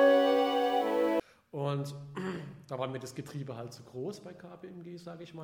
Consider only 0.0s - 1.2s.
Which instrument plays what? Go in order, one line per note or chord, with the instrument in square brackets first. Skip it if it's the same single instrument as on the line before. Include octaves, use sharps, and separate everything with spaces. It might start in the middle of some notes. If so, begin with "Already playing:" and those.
Already playing: [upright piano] C#4 C#5 [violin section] G4 B4 F#5
[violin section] A3 E4 B4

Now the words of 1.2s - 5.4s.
Und da war mir das Getriebe halt zu groß bei KPMG, sage ich mal.